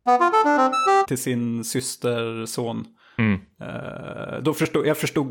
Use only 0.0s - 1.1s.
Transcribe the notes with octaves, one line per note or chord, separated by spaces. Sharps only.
B3
F4
A4
D4
C4
E6
G4